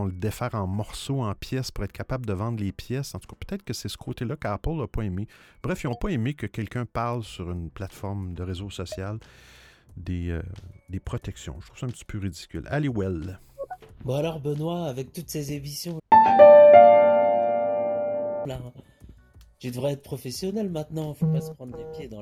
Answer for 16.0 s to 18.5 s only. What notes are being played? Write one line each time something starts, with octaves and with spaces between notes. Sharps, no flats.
A5
G5
D5
F5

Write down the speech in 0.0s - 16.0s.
le défaire en morceaux, en pièces pour être capable de vendre les pièces. En tout cas, peut-être que c'est ce côté-là qu'Apple n'a pas aimé. Bref, ils n'ont pas aimé que quelqu'un parle sur une plateforme de réseau social des, euh, des protections. Je trouve ça un petit peu ridicule. Allez, well. Bon alors Benoît, avec toutes ces émissions